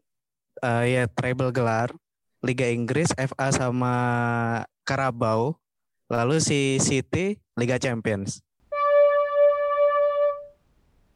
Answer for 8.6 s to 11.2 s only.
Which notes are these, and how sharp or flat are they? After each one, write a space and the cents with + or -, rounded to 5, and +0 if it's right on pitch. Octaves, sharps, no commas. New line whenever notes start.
D5 -25